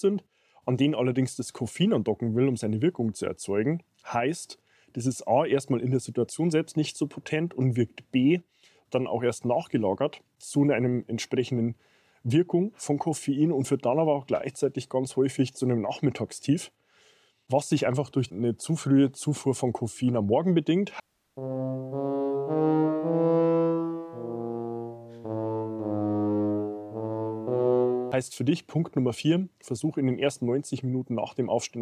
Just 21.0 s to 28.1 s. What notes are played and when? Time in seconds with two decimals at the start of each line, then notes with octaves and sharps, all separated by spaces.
21.38 C3
21.92 C#3
22.48 D#3
23.04 E3
24.14 A#2
25.25 A2
25.80 G#2
26.92 A2
27.47 B2